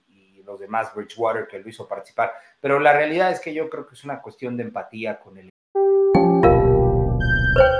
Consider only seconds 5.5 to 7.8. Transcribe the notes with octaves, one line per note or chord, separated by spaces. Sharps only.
G4
F3 C#4 G5
D1 A#1 B2 F4 A#4 F5
G6
B4 C5 G5